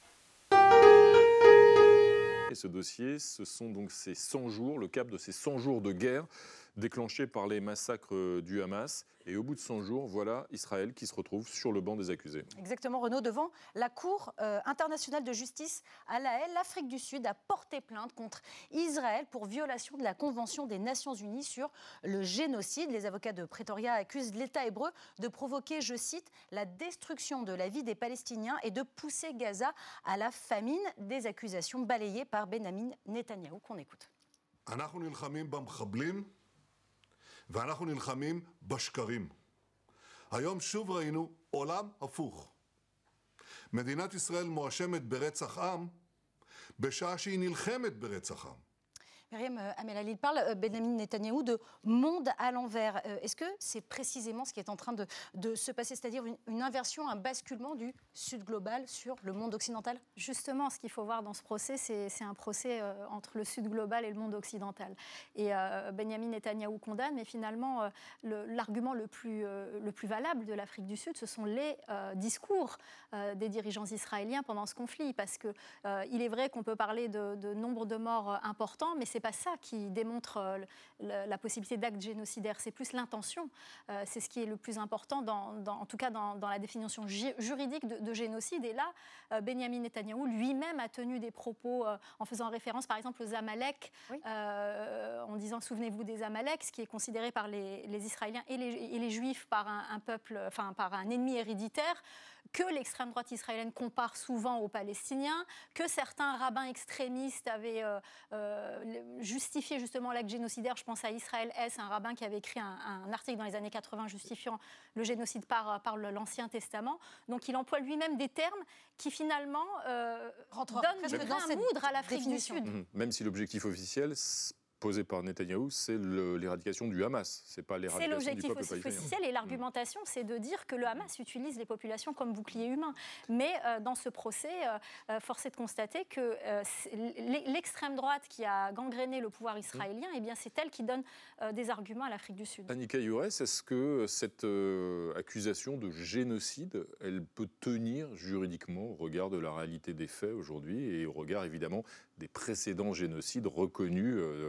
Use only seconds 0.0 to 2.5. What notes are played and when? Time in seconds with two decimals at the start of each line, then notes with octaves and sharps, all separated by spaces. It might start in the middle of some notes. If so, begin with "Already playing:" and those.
0.52 G4
0.71 A#4
0.82 G#4
1.14 A#4
1.41 A#4
1.44 G#4
1.76 G#4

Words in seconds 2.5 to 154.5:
Et ce dossier, ce sont donc ces 100 jours, le cap de ces 100 jours de guerre déclenché par les massacres euh, du Hamas. Et au bout de 100 jours, voilà Israël qui se retrouve sur le banc des accusés. Exactement, Renaud, devant la Cour euh, internationale de justice à La Haye, l'Afrique du Sud a porté plainte contre Israël pour violation de la Convention des Nations Unies sur le génocide. Les avocats de Pretoria accusent l'État hébreu de provoquer, je cite, la destruction de la vie des Palestiniens et de pousser Gaza à la famine. Des accusations balayées par Benjamin Netanyahou qu'on écoute. ואנחנו נלחמים בשקרים. היום שוב ראינו עולם הפוך. מדינת ישראל מואשמת ברצח עם בשעה שהיא נלחמת ברצח עם. Myriam euh, Amelali, il parle, euh, Benjamin Netanyahou, de monde à l'envers. Euh, est-ce que c'est précisément ce qui est en train de, se passer, c'est-à-dire une, inversion, un basculement du Sud global sur le monde occidental? Justement, ce qu'il faut voir dans ce procès, c'est un procès entre le Sud global et le monde occidental. Et Benjamin Netanyahou condamne, mais finalement, l'argument le, plus, le plus valable de l'Afrique du Sud, ce sont les discours des dirigeants israéliens pendant ce conflit, parce qu'il est vrai qu'on peut parler de, de nombre de morts importants, mais c'est pas ça qui démontre euh, la, possibilité d'actes génocidaires, c'est plus l'intention. Euh, c'est ce qui est le plus important, dans, en tout cas dans, la définition juridique de, génocide. Et là, euh, Benjamin Netanyahou lui-même a tenu des propos en faisant référence, par exemple, aux Amalek, en disant souvenez-vous des Amalek, ce qui est considéré par les, Israéliens et les, Juifs par un, peuple, enfin par un ennemi héréditaire, que l'extrême droite israélienne compare souvent aux Palestiniens, que certains rabbins extrémistes avaient justifier justement l'acte génocidaire. Je pense à Israël S., un rabbin qui avait écrit un, article dans les années 80 justifiant le génocide par, par l'Ancien Testament. Donc il emploie lui-même des termes qui finalement euh, donnent un moudre à l'Afrique du Sud. Même si l'objectif officiel posé par Netanyahou, c'est l'éradication du Hamas. C'est pas l'éradication du peuple C'est l'objectif officiel et l'argumentation, c'est de dire que le Hamas utilise les populations comme bouclier humain. Mais euh, dans ce procès, euh, euh, force est de constater que l'extrême droite qui a gangréné le pouvoir israélien, eh bien c'est elle qui donne des arguments à l'Afrique du Sud. Annika Youres, est-ce que cette accusation de génocide, elle peut tenir juridiquement au regard de la réalité des faits aujourd'hui et au regard évidemment des précédents génocides reconnus